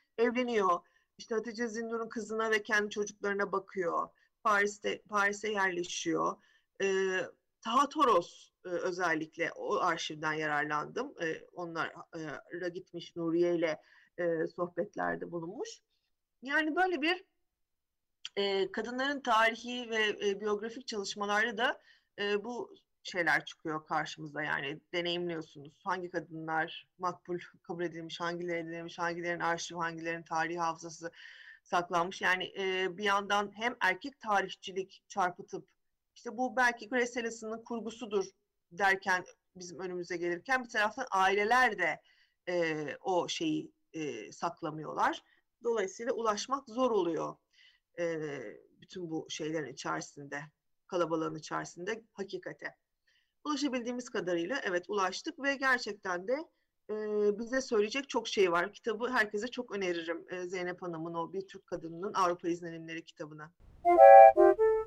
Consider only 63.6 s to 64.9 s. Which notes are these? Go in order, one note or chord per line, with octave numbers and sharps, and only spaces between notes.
F4 F5
C#5 E5 G5
F4 G4 D#5
A4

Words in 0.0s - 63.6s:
evleniyor. İşte Hatice Zindur'un kızına ve kendi çocuklarına bakıyor. Paris'te Paris'e yerleşiyor. E, Taha Toros e, özellikle o arşivden yararlandım. E, onlara gitmiş Nuriye ile e, sohbetlerde bulunmuş. Yani böyle bir e, kadınların tarihi ve e, biyografik çalışmalarda da e, bu şeyler çıkıyor karşımıza yani deneyimliyorsunuz. Hangi kadınlar makbul kabul edilmiş, hangileri edilmiş, hangilerin arşiv, hangilerin tarihi hafızası saklanmış. Yani e, bir yandan hem erkek tarihçilik çarpıtıp işte bu belki Grace Ellison'ın kurgusudur derken bizim önümüze gelirken bir taraftan aileler de e, o şeyi e, saklamıyorlar. Dolayısıyla ulaşmak zor oluyor e, bütün bu şeylerin içerisinde, kalabalığın içerisinde hakikate. Ulaşabildiğimiz kadarıyla evet ulaştık ve gerçekten de e, bize söyleyecek çok şey var. Kitabı herkese çok öneririm. E, Zeynep Hanım'ın o bir Türk kadınının Avrupa izlenimleri kitabına.